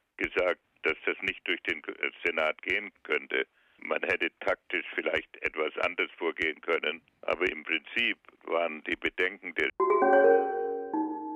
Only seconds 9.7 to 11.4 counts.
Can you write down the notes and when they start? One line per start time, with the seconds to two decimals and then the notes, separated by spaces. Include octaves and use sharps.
9.80 F#4
9.90 G#4
10.02 C#4 C#5
10.13 C#4 C#5
10.24 A#4
10.94 D#4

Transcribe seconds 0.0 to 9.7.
gesagt, dass das nicht durch den Senat gehen könnte. Man hätte taktisch vielleicht etwas anders vorgehen können, aber im Prinzip waren die Bedenken der